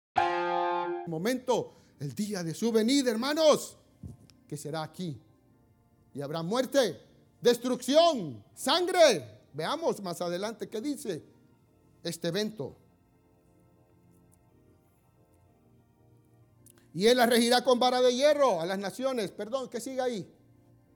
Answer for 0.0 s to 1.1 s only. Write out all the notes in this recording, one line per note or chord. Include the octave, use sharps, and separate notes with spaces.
F3 F4 F5 G5 G#5